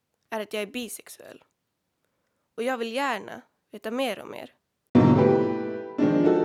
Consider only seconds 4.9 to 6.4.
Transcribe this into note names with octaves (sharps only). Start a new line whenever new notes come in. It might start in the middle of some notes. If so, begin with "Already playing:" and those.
G#2 B2 D3 E3 F#3 A#3
A3 E4 G4 B4
D#3 F3 G#3 D4
D#4 F#4 A4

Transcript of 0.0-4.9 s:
är att jag är bisexuell. Och jag vill gärna veta mer om er